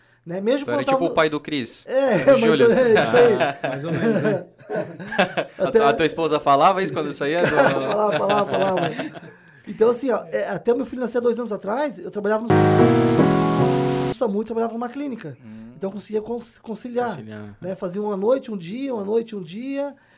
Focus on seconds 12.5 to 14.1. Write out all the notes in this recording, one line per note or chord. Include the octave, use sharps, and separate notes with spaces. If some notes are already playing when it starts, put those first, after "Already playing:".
Already playing: G#2 D#3 F#3
B2 A#3 E4
E3 G#3 C#4 F#4
C#3 F#3 B3